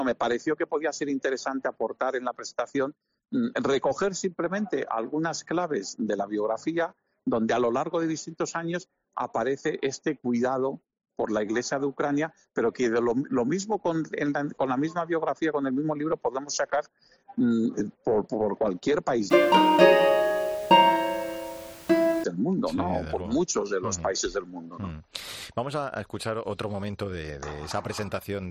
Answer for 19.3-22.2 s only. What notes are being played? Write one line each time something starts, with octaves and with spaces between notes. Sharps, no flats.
D4 F4 C5 D5
D#4 A#4 A#5
F#4 G#4 C#5 D#5
E4 C5 C#5 A#5
E4